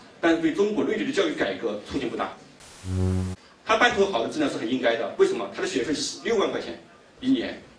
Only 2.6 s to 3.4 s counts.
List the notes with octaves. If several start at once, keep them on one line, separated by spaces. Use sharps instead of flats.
F#2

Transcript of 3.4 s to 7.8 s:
他办出好的质量是很应该的。为什么？他的学费是六万块钱一年，